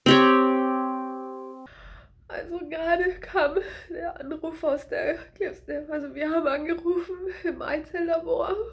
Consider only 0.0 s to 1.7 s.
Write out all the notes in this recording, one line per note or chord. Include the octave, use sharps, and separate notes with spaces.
C4 G4 C#5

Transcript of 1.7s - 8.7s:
Also gerade kam der Anruf aus der Clipsnap. Also wir haben angerufen im Einzellabor